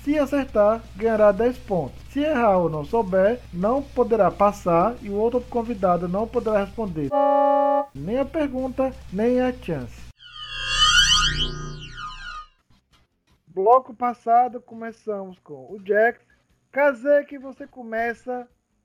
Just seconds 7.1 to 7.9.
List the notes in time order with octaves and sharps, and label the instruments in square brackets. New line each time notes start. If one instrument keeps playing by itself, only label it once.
[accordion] C#4 D5